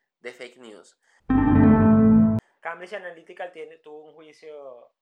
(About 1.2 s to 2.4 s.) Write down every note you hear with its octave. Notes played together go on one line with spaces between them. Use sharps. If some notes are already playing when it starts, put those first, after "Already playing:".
G1 C4
D4
G2 C4
D3 A3
A1 A3
A2
A1
A2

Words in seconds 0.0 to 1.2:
de fake news.